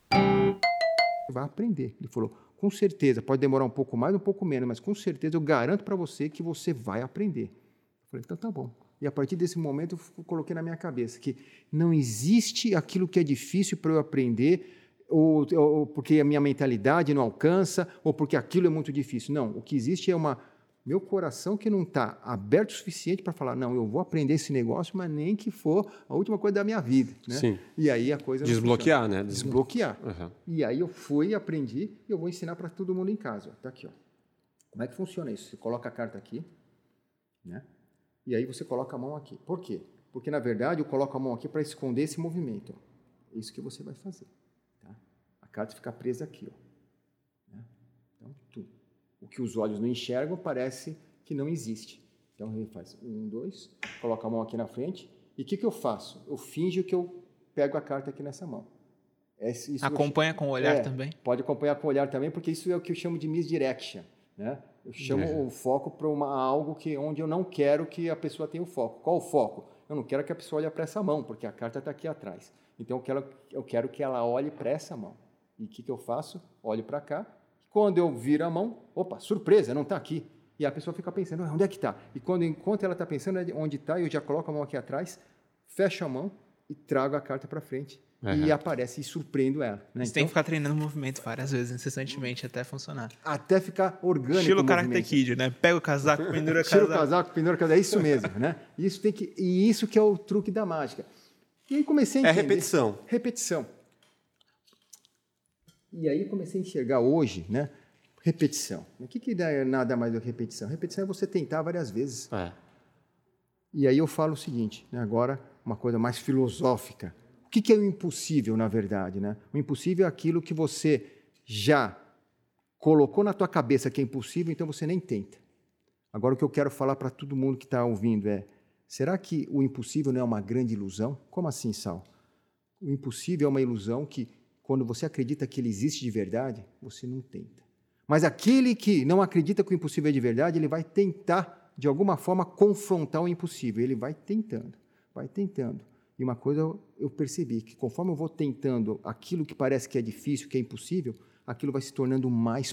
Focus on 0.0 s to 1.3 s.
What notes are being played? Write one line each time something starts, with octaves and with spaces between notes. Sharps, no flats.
D2 C3 E3 G3 G5
F5
E5
F5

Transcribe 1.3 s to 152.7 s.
vai aprender. Ele falou, com certeza, pode demorar um pouco mais, um pouco menos, mas com certeza eu garanto para você que você vai aprender. Eu falei, então tá bom. E a partir desse momento eu coloquei na minha cabeça que não existe aquilo que é difícil para eu aprender, ou, ou, porque a minha mentalidade não alcança, ou porque aquilo é muito difícil. Não, o que existe é uma meu coração que não está aberto o suficiente para falar, não, eu vou aprender esse negócio, mas nem que for a última coisa da minha vida. Né? Sim. E aí a coisa. Desbloquear, né? Desbloquear. Uhum. E aí eu fui, aprendi, e eu vou ensinar para todo mundo em casa. Está aqui, ó. Como é que funciona isso? Você coloca a carta aqui, né? E aí você coloca a mão aqui. Por quê? Porque, na verdade, eu coloco a mão aqui para esconder esse movimento. É isso que você vai fazer. Tá? A carta fica presa aqui. Ó. Né? Então, tudo. O que os olhos não enxergam parece que não existe. Então, ele faz um, dois, coloca a mão aqui na frente. E o que, que eu faço? Eu finjo que eu pego a carta aqui nessa mão. É, Acompanha eu... com o olhar é, também? Pode acompanhar com o olhar também, porque isso é o que eu chamo de misdirection. Né? Eu chamo é. o foco para algo que, onde eu não quero que a pessoa tenha o foco. Qual o foco? Eu não quero que a pessoa olhe para essa mão, porque a carta está aqui atrás. Então eu quero, eu quero que ela olhe para essa mão. E o que, que eu faço? Olho para cá. Quando eu viro a mão, opa, surpresa, não está aqui. E a pessoa fica pensando, onde é que está? E quando, enquanto ela está pensando onde está, eu já coloco a mão aqui atrás, fecho a mão e trago a carta para frente Uhum. e aparece e surpreendo ela. Né? Você então, tem que ficar treinando o movimento várias vezes, incessantemente, até funcionar. Até ficar orgânico. Estilo Karate Kid, né? Pega o casaco, pendura o casaco. Tira o casaco, pendura o casaco. É isso mesmo, né? Isso tem que, e isso que é o truque da mágica. E aí comecei a é entender. É repetição. Repetição. E aí comecei a enxergar hoje, né? Repetição. O que, que dá nada mais do que repetição? Repetição é você tentar várias vezes. É. E aí eu falo o seguinte, né? agora uma coisa mais filosófica. O que é o impossível, na verdade? Né? O impossível é aquilo que você já colocou na tua cabeça que é impossível, então você nem tenta. Agora, o que eu quero falar para todo mundo que está ouvindo é: será que o impossível não é uma grande ilusão? Como assim, Sal? O impossível é uma ilusão que, quando você acredita que ele existe de verdade, você não tenta. Mas aquele que não acredita que o impossível é de verdade, ele vai tentar, de alguma forma, confrontar o impossível. Ele vai tentando, vai tentando. E uma coisa eu percebi, que conforme eu vou tentando aquilo que parece que é difícil, que é impossível, aquilo vai se tornando mais